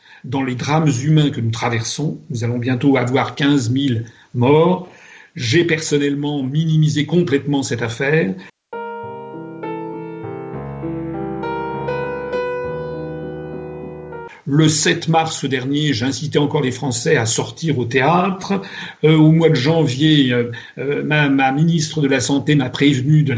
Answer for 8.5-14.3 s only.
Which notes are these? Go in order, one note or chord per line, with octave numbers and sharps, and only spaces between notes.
G#3 A#4
C3
E3
E3 A4
E3
C3
C#2
E3
G3
G3 A#4
C#2
B4
C#3
F#3 B4
D#2
D#3
F#3
F#3
F#3
A#4